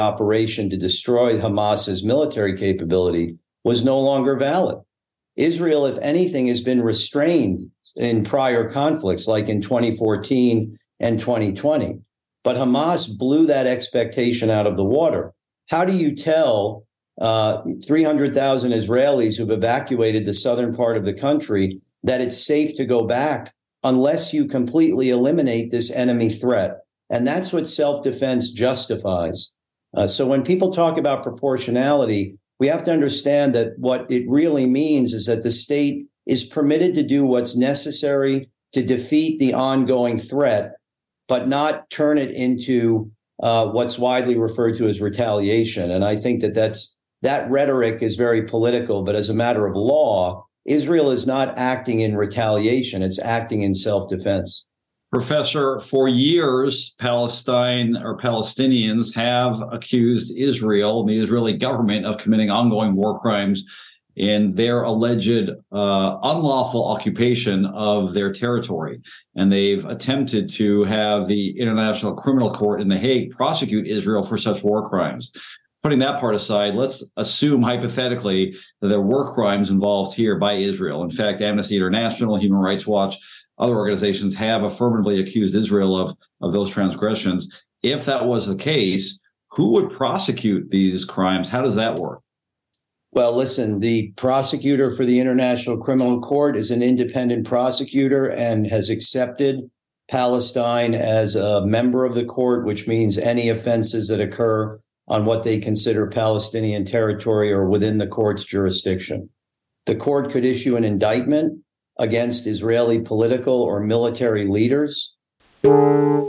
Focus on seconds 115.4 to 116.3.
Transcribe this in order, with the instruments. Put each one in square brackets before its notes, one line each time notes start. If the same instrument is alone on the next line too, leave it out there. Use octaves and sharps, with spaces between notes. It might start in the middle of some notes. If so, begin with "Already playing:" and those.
[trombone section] D3 [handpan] G#4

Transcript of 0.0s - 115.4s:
operation to destroy Hamas's military capability was no longer valid. Israel, if anything, has been restrained in prior conflicts like in 2014 and 2020. But Hamas blew that expectation out of the water. How do you tell uh, 300,000 Israelis who've evacuated the southern part of the country that it's safe to go back unless you completely eliminate this enemy threat? And that's what self defense justifies. Uh, so when people talk about proportionality, we have to understand that what it really means is that the state is permitted to do what's necessary to defeat the ongoing threat but not turn it into uh, what's widely referred to as retaliation. And I think that that's that rhetoric is very political, but as a matter of law, Israel is not acting in retaliation; it's acting in self-defense. Professor, for years, Palestine or Palestinians have accused Israel, and the Israeli government, of committing ongoing war crimes in their alleged uh, unlawful occupation of their territory. And they've attempted to have the International Criminal Court in The Hague prosecute Israel for such war crimes. Putting that part aside, let's assume hypothetically that there were crimes involved here by Israel. In fact, Amnesty International, Human Rights Watch, other organizations have affirmatively accused Israel of, of those transgressions. If that was the case, who would prosecute these crimes? How does that work? Well, listen, the prosecutor for the International Criminal Court is an independent prosecutor and has accepted Palestine as a member of the court, which means any offenses that occur on what they consider Palestinian territory or within the court's jurisdiction. The court could issue an indictment against Israeli political or military leaders,